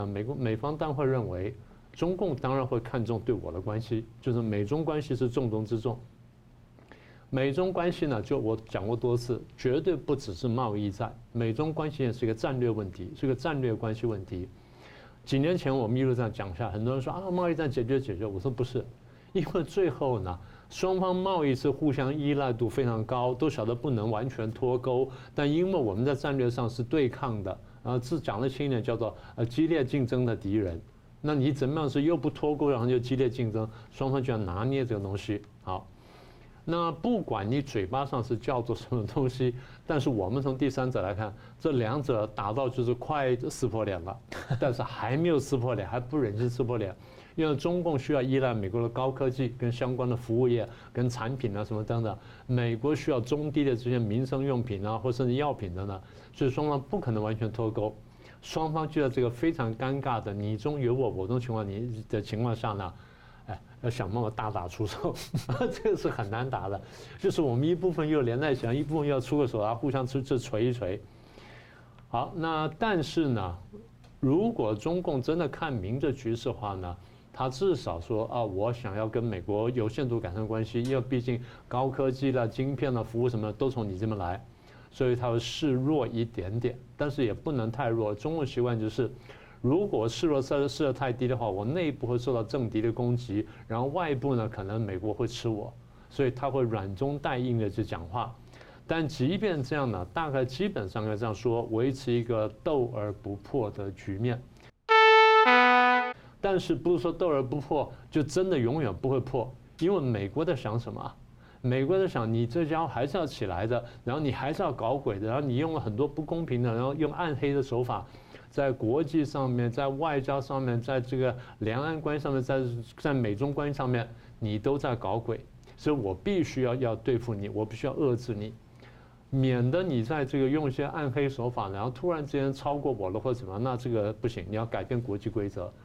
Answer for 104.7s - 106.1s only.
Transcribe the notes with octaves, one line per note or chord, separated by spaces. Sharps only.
A4
B3